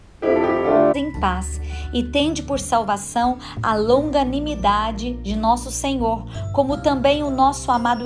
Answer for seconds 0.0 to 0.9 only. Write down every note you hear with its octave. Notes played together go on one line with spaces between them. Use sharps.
F2 E4 G4
A4
E4 G4
D3 A3 F4 A4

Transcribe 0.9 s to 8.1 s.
em paz, e tende por salvação a longanimidade de nosso Senhor, como também o nosso amado